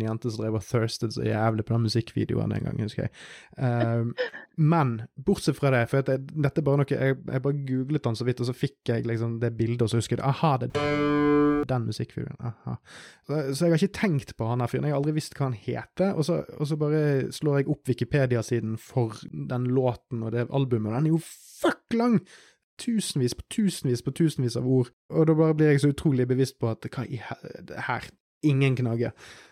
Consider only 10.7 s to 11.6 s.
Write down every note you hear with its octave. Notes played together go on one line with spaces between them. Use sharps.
D3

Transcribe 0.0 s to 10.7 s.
jenter som drev og thirsted så jævlig på den musikkvideoen en gang, husker jeg. Um, ehm, men bortsett fra det, for det, dette er bare noe jeg, jeg, bare googlet han så vidt, og så fikk jeg liksom det bildet, og så husker jeg aha, det